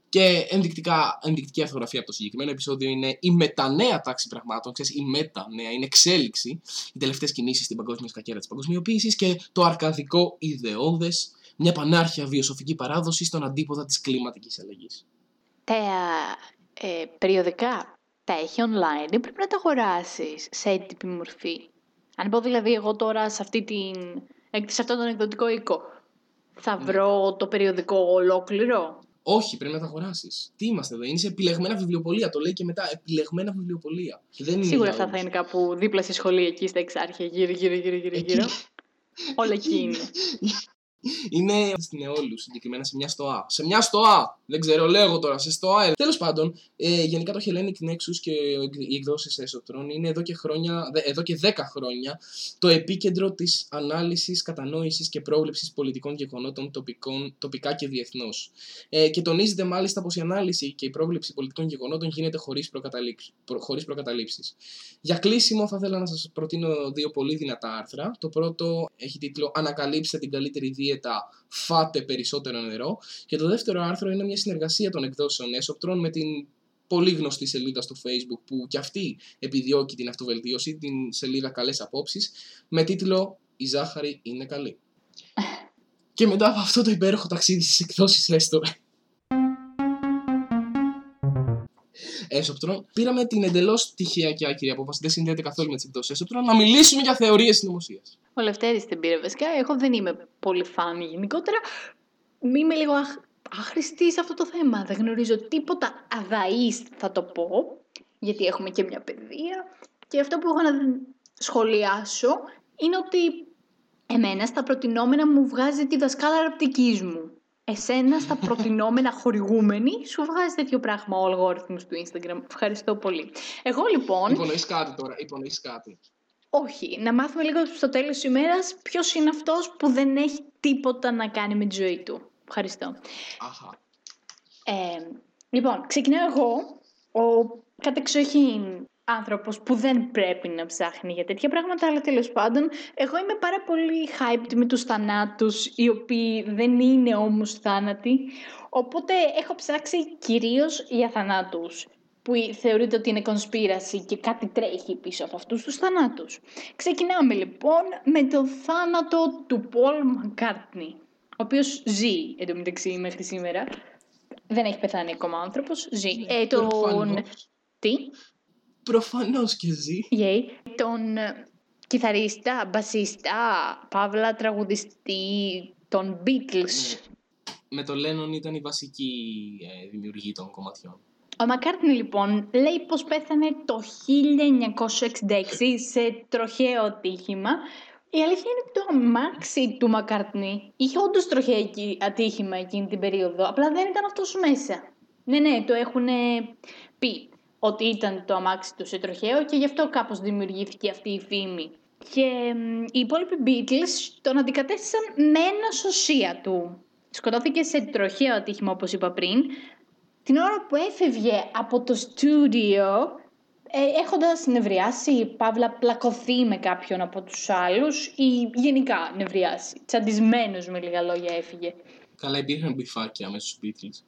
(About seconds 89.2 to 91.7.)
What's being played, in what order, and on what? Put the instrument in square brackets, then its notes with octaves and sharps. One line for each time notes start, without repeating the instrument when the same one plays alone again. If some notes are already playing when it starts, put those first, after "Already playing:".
[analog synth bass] C4
C#4
C#4
C4
A#3
C#4
C#3
C3
A#2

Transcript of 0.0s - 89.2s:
Και ενδεικτικά, ενδεικτική αρθογραφία από το συγκεκριμένο επεισόδιο είναι η μετανέα τάξη πραγμάτων, ξέρεις, η μετανέα, είναι εξέλιξη, οι τελευταίες κινήσεις στην παγκόσμια σκακέρα της παγκοσμιοποίησης και το αρκαδικό ιδεώδες, μια πανάρχια βιοσοφική παράδοση στον αντίποδα της κλιματικής αλλαγής. τα ε, περιοδικά τα έχει online ή πρέπει να τα αγοράσεις σε έντυπη μορφή; Αν πω δηλαδή εγώ τώρα σε, αυτή την, σε αυτόν τον εκδοτικό οίκο, θα Ναι. βρω το περιοδικό ολόκληρο; Όχι, πρέπει να τα αγοράσεις. Τι είμαστε εδώ, είναι σε επιλεγμένα βιβλιοπολία. Το λέει και μετά, επιλεγμένα βιβλιοπολία. Και δεν είναι Σίγουρα για αυτά θα όλους. είναι κάπου δίπλα στη σχολή, εκεί στα εξάρχεια, γύρω, γύρω, γύρω, γύρω, Εκεί. γύρω. Όλα εκεί είναι. Είναι στην Εόλου, συγκεκριμένα σε μια στοά. Σε μια στοά! Δεν ξέρω, λέω εγώ τώρα, σε στοά. Τέλος πάντων, ε, γενικά το Hellenic Nexus και οι εκδόσεις Esotron είναι εδώ και, χρόνια, δε- εδώ και 10 χρόνια το επίκεντρο της ανάλυσης, κατανόησης και πρόβλεψης πολιτικών γεγονότων τοπικών, τοπικά και διεθνώς. Ε, και τονίζεται μάλιστα πως η ανάλυση και η πρόβλεψη πολιτικών γεγονότων γίνεται χωρίς προ, χωρίς προκαταλήψεις. Για κλείσιμο θα ήθελα να σας προτείνω δύο πολύ δυνατά άρθρα. Το πρώτο έχει τίτλο «Ανακαλύψτε την καλύτερη δίαιτα, φάτε περισσότερο νερό» και το δεύτερο άρθρο είναι μια συνεργασία των εκδόσεων Esoptron με την πολύ γνωστή σελίδα στο facebook που κι αυτή επιδιώκει την αυτοβελτίωση, την σελίδα «Καλές απόψεις» με τίτλο «Η ζάχαρη είναι καλή». και μετά από αυτό το υπέροχο ταξίδι στις εκδόσεις Έστω